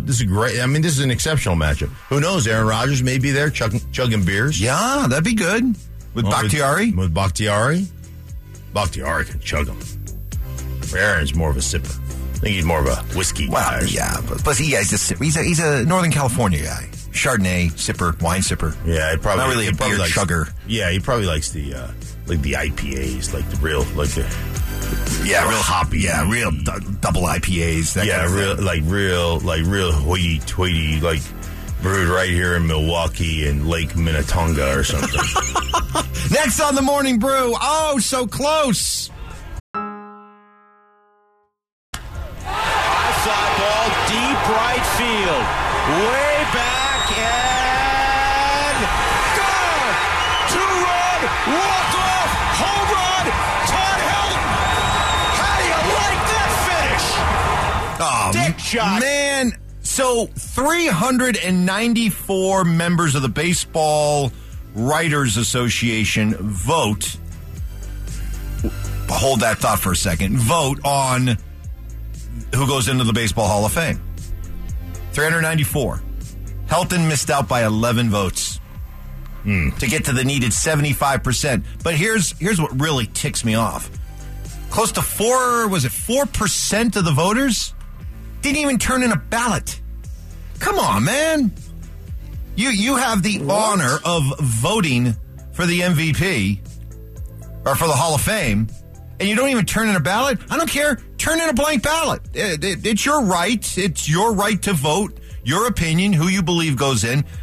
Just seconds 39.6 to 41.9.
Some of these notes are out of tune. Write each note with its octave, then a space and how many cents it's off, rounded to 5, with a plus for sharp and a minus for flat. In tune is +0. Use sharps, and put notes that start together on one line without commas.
G#3 -10 E6 +0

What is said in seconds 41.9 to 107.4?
High fly ball, deep right field. Way back and gone. Two run, walk off, home run, Todd Helton. How do you like that finish? Oh, Dick shot. Man, so 394 members of the Baseball Writers Association vote. Hold that thought for a second. Vote on who goes into the Baseball Hall of Fame. 394. Helton missed out by 11 votes hmm. to get to the needed 75%. But here's here's what really ticks me off. Close to 4 was it 4% of the voters didn't even turn in a ballot. Come on, man. You you have the honor of voting for the MVP or for the Hall of Fame, and you don't even turn in a ballot. I don't care. Turn in a blank ballot. Eh, it- it- it's your right. It's your right to vote. Your opinion, who you believe goes in,